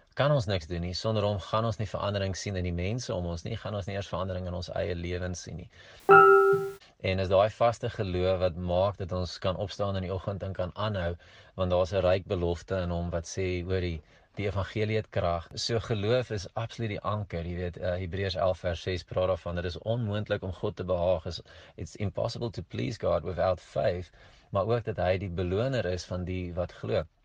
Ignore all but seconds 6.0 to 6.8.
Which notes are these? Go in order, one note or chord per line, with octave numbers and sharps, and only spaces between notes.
G4 E6 F6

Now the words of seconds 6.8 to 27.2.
En is daai vaste geloof wat maak dat ons kan opstaan in die oggend en kan aanhou want daar's 'n ryk belofte in hom wat sê hoorie die evangelie het krag. So geloof is absoluut die anker. Jy weet uh, Hebreërs 11 vers 6 praat daarvan dit is onmoontlik om God te behaag. Is it's impossible to please God without faith, maar ook dat hy die beloner is van die wat glo.